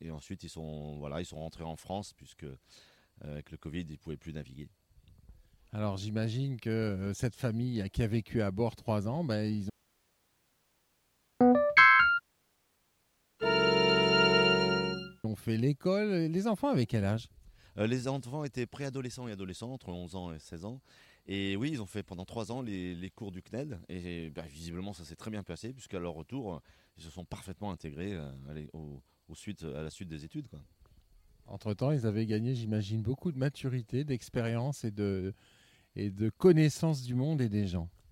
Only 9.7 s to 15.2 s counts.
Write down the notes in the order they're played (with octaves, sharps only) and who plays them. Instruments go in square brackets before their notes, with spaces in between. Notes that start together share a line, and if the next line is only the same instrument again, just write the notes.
[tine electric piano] B3
D5
C6 E6 G6 G#6 C7 C#7
F6
[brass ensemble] C#2 F#3 [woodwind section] E4 A4 A#4 [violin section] F6